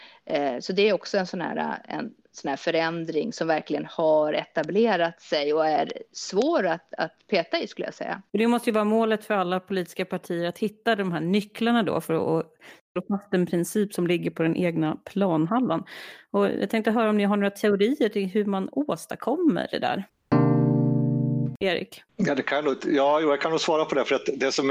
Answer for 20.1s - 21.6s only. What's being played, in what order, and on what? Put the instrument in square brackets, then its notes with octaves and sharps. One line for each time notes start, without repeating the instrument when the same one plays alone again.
[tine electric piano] C3 D#3 A#3 D4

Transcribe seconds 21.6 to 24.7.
Erik? Ja, det kan jag, ja jag kan nog svara på det, för att det som